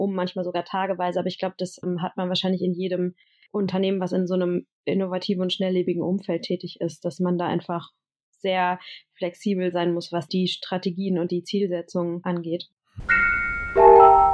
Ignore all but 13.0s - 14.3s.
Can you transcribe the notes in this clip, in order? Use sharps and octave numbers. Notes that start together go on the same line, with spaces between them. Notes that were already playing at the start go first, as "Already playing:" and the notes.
F6 F#6 A#6 C7 C#7 E7
G4 A#4 E5 G#5 A5
G5 A#5 E6